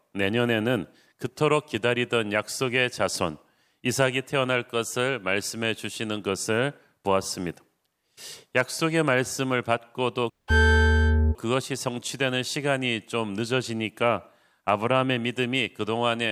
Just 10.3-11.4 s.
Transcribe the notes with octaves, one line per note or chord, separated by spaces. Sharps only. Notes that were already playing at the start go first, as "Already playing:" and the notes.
D#2 A4 G6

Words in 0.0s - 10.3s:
내년에는 그토록 기다리던 약속의 자손 이삭이 태어날 것을 말씀해 주시는 것을 보았습니다. 약속의 말씀을 받고도